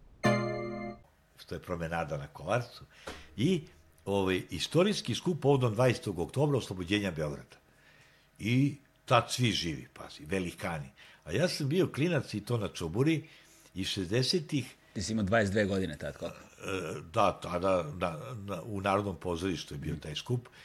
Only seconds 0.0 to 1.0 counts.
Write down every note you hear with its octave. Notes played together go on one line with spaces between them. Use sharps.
B2 G#3 F4 D5 D#5 C7